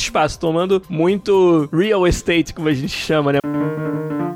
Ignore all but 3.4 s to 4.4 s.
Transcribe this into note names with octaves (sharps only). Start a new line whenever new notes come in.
D3
D3
D#3
D#3
D3
D#3
D3
F3